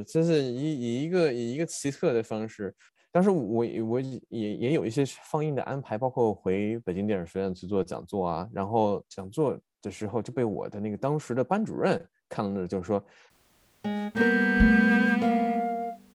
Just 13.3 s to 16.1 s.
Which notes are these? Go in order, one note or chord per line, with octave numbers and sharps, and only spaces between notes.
G#3
G3 A#3 B3 A#4 G6
A3
A#3 F5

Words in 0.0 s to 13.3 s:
就是以以一个以一个奇特的方式，当时我我也也有一些放映的安排，包括回北京电影学院去做讲座啊，然后讲座的时候就被我的那个当时的班主任看了，就是说。